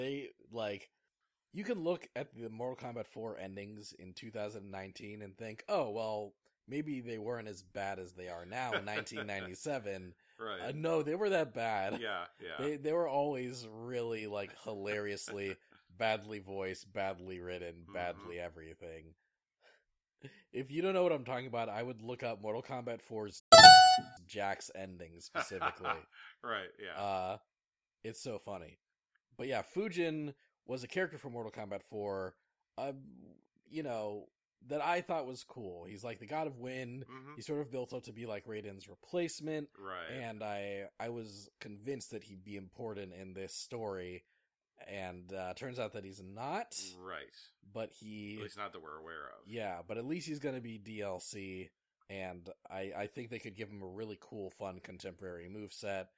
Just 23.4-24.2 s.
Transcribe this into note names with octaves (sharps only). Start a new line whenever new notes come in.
E5
A5
F#5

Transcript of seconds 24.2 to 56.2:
Jax ending specifically. right, yeah. uh it's so funny. But yeah, Fujin was a character from Mortal Kombat 4 uh you know that I thought was cool. He's like the god of wind. hmm He's sort of built up to be like Raiden's replacement Right. and I I was convinced that he'd be important in this story, and uh, turns out that he's not. right. But At he, least not that we're aware of. yeah, but at least he's going to be DLC, and I I think they could give him a really cool, fun contemporary move set